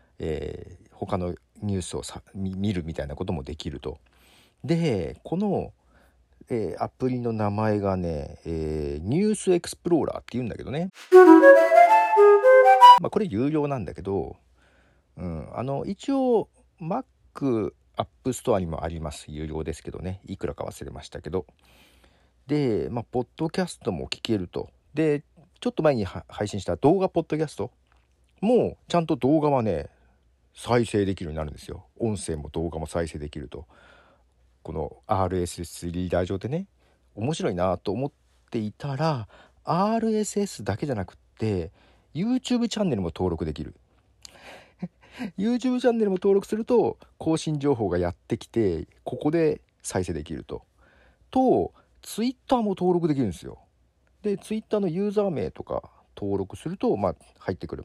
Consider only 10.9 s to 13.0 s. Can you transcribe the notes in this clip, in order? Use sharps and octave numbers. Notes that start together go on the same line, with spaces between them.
F#4
E4
C#5
E5
F5
A5
G#4
C5
G5
B5